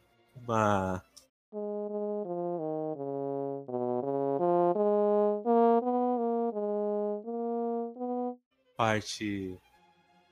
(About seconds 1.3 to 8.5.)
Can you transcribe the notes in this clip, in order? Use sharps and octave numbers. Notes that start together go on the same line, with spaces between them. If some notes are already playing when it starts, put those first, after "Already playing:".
G#3
G#3
F3
D#3
C#3
B2
C#3
F3
G#3
A#3
B3
A#3
G#3
A#3
B3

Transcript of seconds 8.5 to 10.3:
parte